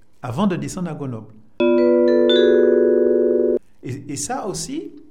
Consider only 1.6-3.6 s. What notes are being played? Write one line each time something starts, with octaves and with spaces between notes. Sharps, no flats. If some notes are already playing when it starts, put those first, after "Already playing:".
Already playing: B3 F4 D5
B4
A4
F#4
G#4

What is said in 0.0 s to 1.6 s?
avant de descendre à Grenoble.